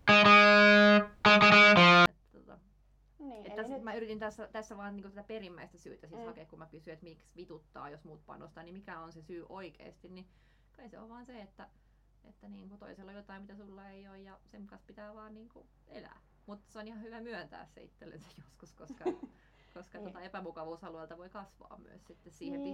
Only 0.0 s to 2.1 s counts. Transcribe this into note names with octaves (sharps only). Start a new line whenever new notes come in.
G#3
G#3
G#3
G#3
G#3
F3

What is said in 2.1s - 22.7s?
Että, tota, Niin, et eli tässä, nyt, Mä yritin tässä, tässä vaan niin tätä perimmäistä syytä siis Mm. hakea, kun mä kysyin, että miksi vituttaa, jos muut panostaa, niin mikä on se syy oikeasti. Niin kai se on vaan se, että, että niin kuin toisella on jotain, mitä sulla ei ole ja sen kanssa pitää vaan niin kuin elää. Mutta se on ihan hyvä myöntää se itsellensä joskus, koska, koska Niin. tota epämukavuusalueelta voi kasvaa myös sitten siihen Niin.